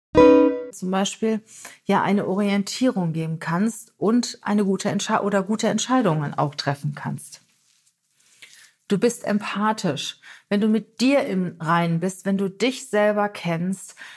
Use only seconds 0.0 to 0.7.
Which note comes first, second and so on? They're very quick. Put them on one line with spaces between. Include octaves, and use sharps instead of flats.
D#4 B4 C#4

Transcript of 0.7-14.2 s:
zum Beispiel, ja eine Orientierung geben kannst und eine gute Entscheidung oder gute Entscheidungen auch treffen kannst. Du bist empathisch. Wenn du mit dir im Reinen bist, wenn du dich selber kennst,